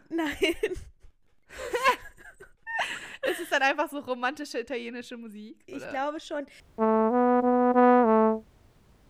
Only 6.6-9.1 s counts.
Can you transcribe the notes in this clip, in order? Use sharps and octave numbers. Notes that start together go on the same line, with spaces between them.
A3
B3
B3
B3
A3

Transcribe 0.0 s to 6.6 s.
Nein. es ist dann einfach so romantische italienische Musik. Oder? Ich glaube schon.